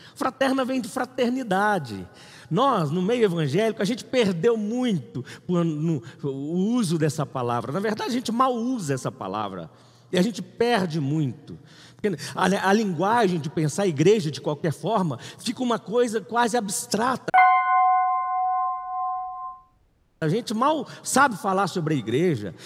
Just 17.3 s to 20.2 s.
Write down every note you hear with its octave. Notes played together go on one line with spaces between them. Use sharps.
F#5 C6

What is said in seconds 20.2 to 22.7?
A gente mal sabe falar sobre a igreja.